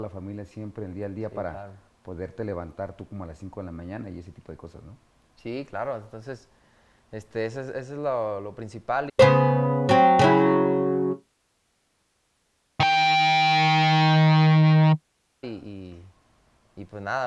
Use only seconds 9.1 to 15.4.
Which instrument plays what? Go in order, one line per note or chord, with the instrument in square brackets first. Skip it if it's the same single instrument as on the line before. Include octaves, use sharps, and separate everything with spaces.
[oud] C#3 B3 C5
F#3 C4
C#3 F#3 E4
[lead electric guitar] D#3 G5